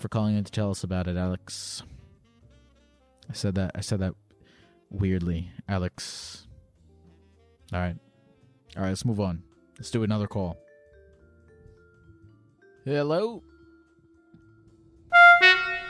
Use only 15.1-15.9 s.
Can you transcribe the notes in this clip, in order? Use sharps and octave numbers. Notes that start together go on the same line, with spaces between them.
F5
F#4